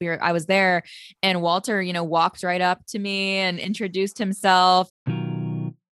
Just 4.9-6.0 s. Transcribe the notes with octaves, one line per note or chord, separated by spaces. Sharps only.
B2 D#3 F#3 F4 A#4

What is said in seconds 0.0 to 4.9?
We were, I was there and Walter, you know, walked right up to me and introduced himself.